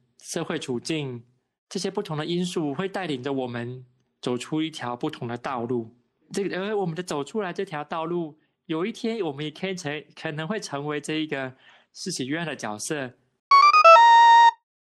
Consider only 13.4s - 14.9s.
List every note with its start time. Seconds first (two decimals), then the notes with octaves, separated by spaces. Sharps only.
13.51 C#6
13.62 D6
13.73 D#6
13.84 E5
13.96 A#5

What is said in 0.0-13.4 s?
社会处境，这些不同的因素会带领着我们走出一条不同的道路。这个，而我们的走出来这条道路，有一天我们也可以成，可能会成为这一个施洗约翰的角色。